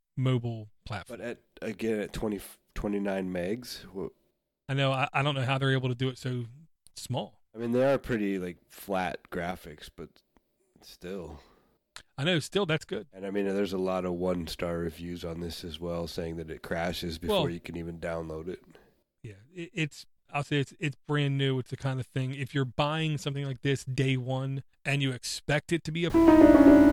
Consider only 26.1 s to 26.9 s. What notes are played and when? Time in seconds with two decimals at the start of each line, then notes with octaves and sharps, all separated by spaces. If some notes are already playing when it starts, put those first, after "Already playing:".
26.14 E4
26.28 D#4
26.41 D4
26.54 C#4
26.67 D4